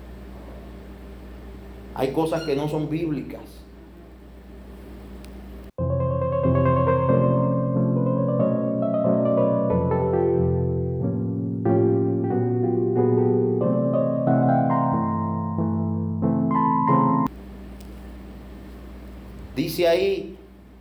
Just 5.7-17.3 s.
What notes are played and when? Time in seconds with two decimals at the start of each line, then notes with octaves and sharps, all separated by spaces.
5.78 F2 C3 E3 C5
5.90 C#5
6.00 C5
6.11 C#5
6.22 C5
6.32 C#5
6.44 F2 C3 E3 C5
6.55 C#5
6.66 C5
6.77 C#5
6.87 A#4 C5
7.09 C3 F3 A3 C#4 C5 D5
7.74 C3 F3 A3 C#4
7.96 B4
8.06 C5
8.17 C#5
8.28 D5
8.39 B2 F#3 A3 C#4 C#5 D#5
8.82 E5
8.94 D#5
9.04 B2 F#3 A3 C#4 C5 D5
9.25 D5
9.37 B4 C#5
9.70 F2 C3 F3 A4 B4
9.91 G4 A4
10.13 F4 G4
10.35 F2 C3 F3
11.00 A2 F3 A#3 C#4
11.65 A2 F3 A#3 C#4 F4 G4
12.24 G4
12.30 A#2 F#3 B3 F#4
12.63 F4 G4
12.96 A#2 F#3 B3 F#4 G#4
13.17 G4 A4
13.61 C3 E3 A3 C4 C5 D5
13.94 C#5 D#5
14.27 C3 E3 A3 C4 E5 F#5
14.43 F#5
14.49 F5 G5
14.70 A#5 C6
14.92 G2 E3 A3
15.58 G2 E3 A3
16.22 C#3 E3 A3 C4
16.51 C6
16.55 A5 B5
16.87 C#3 E3 A3 C4 A#5 C6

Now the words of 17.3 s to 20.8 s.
Dice ahí